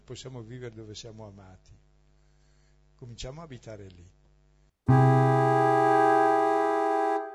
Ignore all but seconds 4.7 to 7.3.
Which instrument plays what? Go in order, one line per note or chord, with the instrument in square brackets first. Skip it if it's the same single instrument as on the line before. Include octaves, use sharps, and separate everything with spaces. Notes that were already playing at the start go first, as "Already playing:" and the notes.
[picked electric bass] C3 [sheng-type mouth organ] E4 G4 G#4